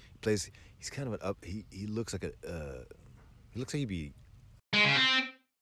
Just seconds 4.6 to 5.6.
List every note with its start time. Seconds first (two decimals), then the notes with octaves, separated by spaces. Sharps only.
4.73 G#3
4.84 C#3
4.96 C4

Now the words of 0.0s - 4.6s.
He plays. He's kind of an up. He he looks like a. Uh, he looks like he'd be.